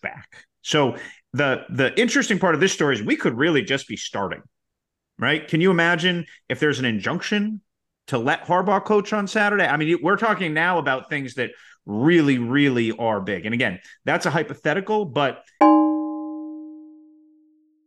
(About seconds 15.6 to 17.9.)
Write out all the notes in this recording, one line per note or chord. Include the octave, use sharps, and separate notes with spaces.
D#4 D5 G#5 C6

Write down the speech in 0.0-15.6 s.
back. So the the interesting part of this story is we could really just be starting, right? Can you imagine if there's an injunction to let Harbaugh coach on Saturday? I mean, we're talking now about things that really, really are big. And again, that's a hypothetical, but